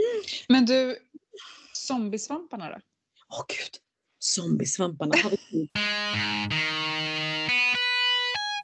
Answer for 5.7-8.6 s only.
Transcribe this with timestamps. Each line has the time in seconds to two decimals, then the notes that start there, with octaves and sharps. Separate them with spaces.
5.76 G#3
6.14 G#2
6.51 D#3
7.49 B3
7.75 B4
8.36 G#5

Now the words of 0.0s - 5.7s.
Men du, zombiesvamparna då? Åh gud, zombiesvamparna, har vi tid?